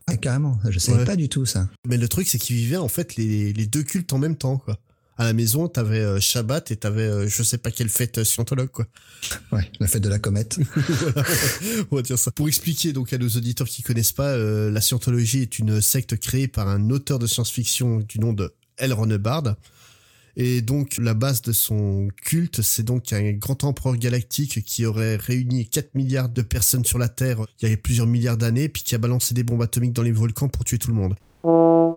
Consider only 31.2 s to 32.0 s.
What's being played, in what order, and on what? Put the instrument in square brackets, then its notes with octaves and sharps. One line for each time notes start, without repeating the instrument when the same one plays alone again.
[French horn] E3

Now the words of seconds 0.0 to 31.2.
Ah, carrément, je savais Ouais. pas du tout ça. Mais le truc, c'est qu'il vivait en fait les, les deux cultes en même temps, quoi. À la maison, t'avais euh, Shabbat et t'avais euh, je sais pas quelle fête euh, scientologue, quoi. Ouais, la fête de la comète. Voilà, on va dire ça. Pour expliquer donc à nos auditeurs qui connaissent pas, euh, la scientologie est une secte créée par un auteur de science-fiction du nom de L. Ron Hubbard. Et donc la base de son culte, c'est donc un grand empereur galactique qui aurait réuni 4 milliards de personnes sur la Terre il y a plusieurs milliards d'années, puis qui a balancé des bombes atomiques dans les volcans pour tuer tout le monde.